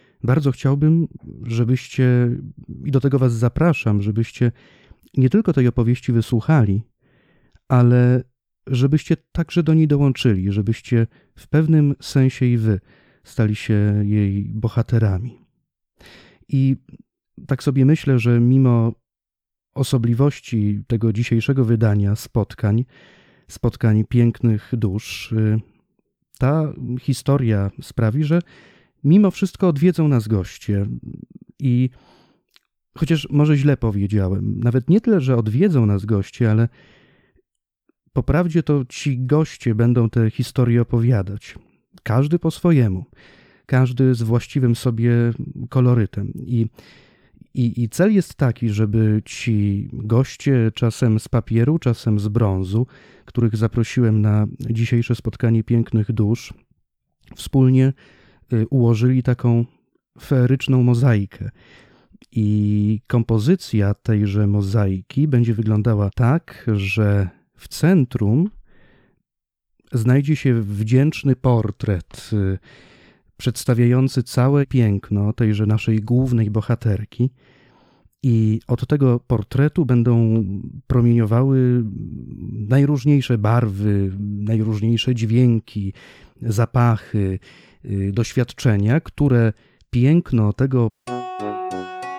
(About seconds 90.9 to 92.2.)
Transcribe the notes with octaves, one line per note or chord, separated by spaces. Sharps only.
B2 F#4
G#2 F#3
F#2 F#4
C#4